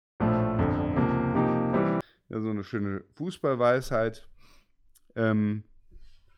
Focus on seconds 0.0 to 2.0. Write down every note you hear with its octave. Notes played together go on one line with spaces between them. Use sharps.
A#1 A2 F3 A3
G1 F2 D3
C#2 C3 F3 A#3
C3 F3 A#3 D#4 G4
E3 G3 C4 E4